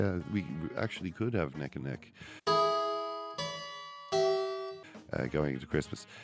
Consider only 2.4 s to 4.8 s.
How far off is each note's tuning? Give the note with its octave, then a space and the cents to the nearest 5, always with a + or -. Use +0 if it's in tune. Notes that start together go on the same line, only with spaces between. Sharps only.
E4 +0 G#4 +0
D5 -45 B5 +0
G4 -35 E5 +0